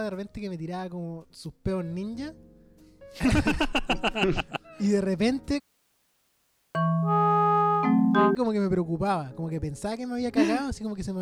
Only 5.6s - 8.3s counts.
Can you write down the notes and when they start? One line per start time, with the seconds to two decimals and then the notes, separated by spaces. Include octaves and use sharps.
6.75 E3 C#6
7.05 G#4
7.83 F#3 A3 C4
8.15 G#3 G4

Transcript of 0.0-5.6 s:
de repente que me tiraba como sus peos ninja. y de repente